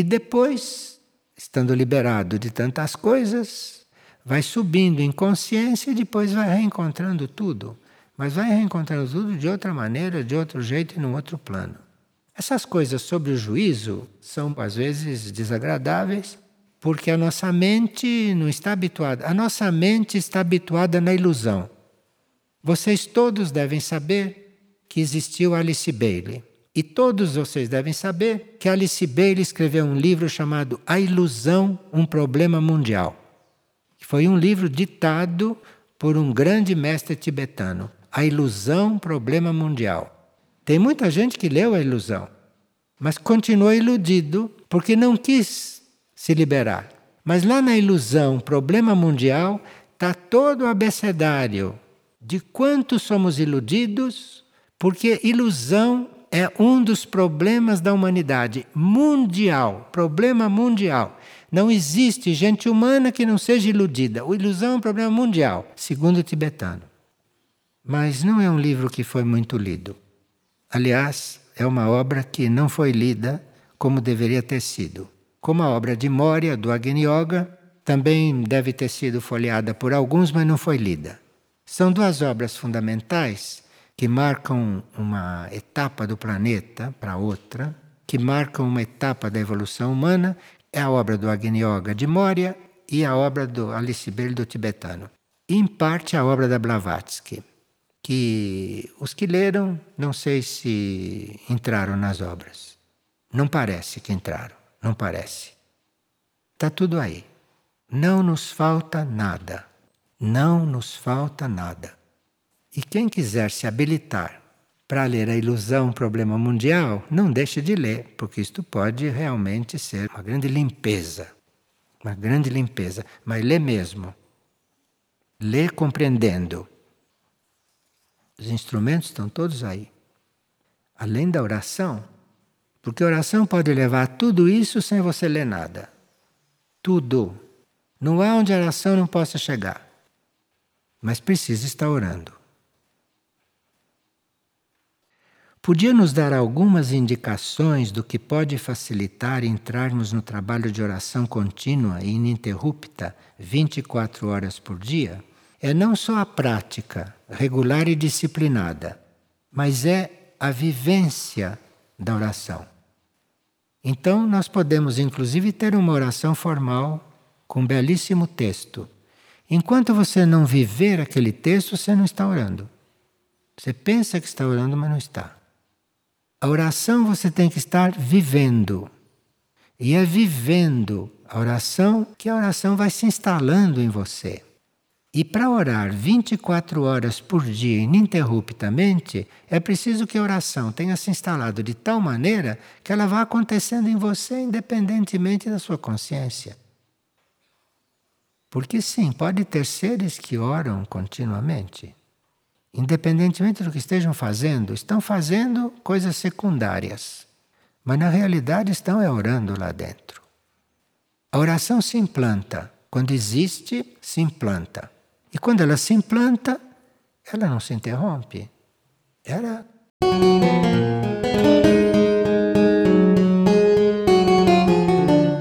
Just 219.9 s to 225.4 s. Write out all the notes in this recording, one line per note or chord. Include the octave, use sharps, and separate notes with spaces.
F#4
F#3
F#4
F3 B3
A#3
A#2
G#3
B3
G#3 B3
D4
G#3 D#4
G#3
G#3
G#3
F#3
F#3
G#3 G#4
G#3
F#3 F#4
F#4
F#3
F4
F3 G#4
F#4
D3
D4